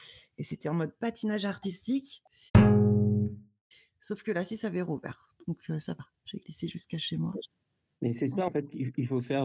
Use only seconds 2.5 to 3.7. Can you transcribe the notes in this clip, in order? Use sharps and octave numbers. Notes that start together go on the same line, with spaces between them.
G#2 B2 G#3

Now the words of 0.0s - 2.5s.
Et c'était en mode patinage artistique,